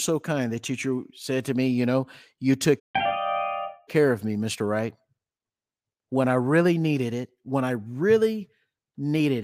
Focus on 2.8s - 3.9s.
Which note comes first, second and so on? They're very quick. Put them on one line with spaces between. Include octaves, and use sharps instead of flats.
G5 F5 D5 D#5